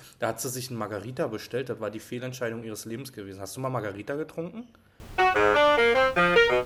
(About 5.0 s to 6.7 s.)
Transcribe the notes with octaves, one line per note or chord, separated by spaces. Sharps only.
F#4
G#2
D4
A#3
C4
F3
A#4
B2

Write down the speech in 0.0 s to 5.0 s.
Da hat sie sich ein Margarita bestellt, das war die Fehlentscheidung ihres Lebens gewesen. Hast du mal Margarita getrunken?